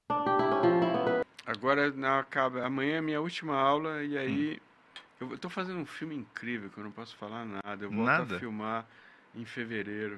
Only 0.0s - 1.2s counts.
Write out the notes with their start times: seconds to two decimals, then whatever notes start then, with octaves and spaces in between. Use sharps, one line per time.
0.10 D4
0.26 G4
0.39 E4
0.51 C#4
0.63 F3
0.82 E4
0.94 B3
1.07 B4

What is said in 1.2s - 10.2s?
Agora não acaba. Amanhã é a minha última aula e aí Hum. eu tô fazendo um filme incrível que eu não posso falar nada. Eu volto Nada? a filmar em fevereiro.